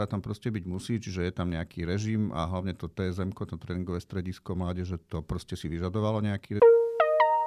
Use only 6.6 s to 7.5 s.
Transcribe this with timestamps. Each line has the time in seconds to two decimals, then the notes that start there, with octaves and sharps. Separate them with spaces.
6.62 A#4
7.00 D#5
7.20 A#5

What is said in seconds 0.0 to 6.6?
tam proste byť musí, čiže je tam nejaký režim a hlavne to TSM, to tréningové stredisko mládeže, to proste si vyžadovalo nejaký